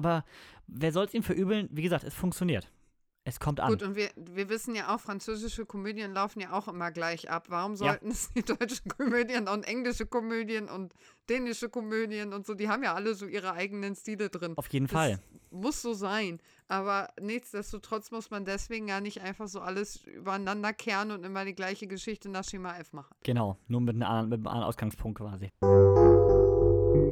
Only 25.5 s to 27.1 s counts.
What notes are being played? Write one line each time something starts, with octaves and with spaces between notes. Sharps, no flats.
G2 G4 B4
G1 F4 G#4
G1 G4
G1
D3